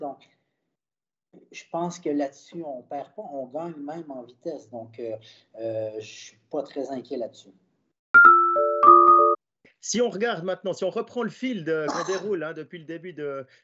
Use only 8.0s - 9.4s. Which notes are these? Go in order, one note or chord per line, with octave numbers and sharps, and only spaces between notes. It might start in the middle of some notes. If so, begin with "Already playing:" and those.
F6
F4 E6
A4 D5
D6
F4 D#6
D#6
A4 D5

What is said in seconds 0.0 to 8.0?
Donc, je pense que là-dessus, on ne perd pas, on gagne même en vitesse. Donc, euh, euh, je ne suis pas très inquiet là-dessus.